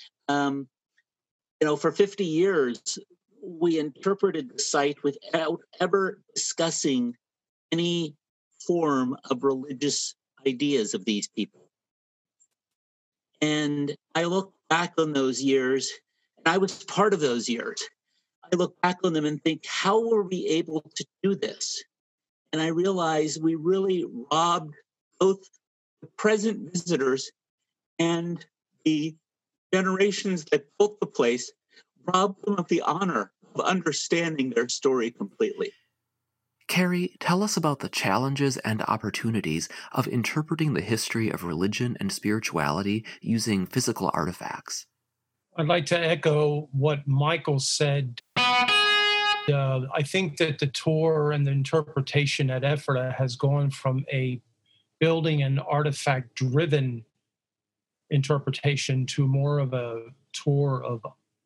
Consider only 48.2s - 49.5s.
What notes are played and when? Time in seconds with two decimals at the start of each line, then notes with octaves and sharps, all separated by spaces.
48.38 B3
48.69 G#4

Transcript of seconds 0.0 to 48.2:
Um, you know, for fifty years, we interpreted the site without ever discussing any form of religious ideas of these people. And I look back on those years, and I was part of those years. I look back on them and think, how were we able to do this? And I realize we really robbed both the present visitors and the generations that built the place, robbed them of the honor of understanding their story completely. Kerry, tell us about the challenges and opportunities of interpreting the history of religion and spirituality using physical artifacts. I'd like to echo what Michael said.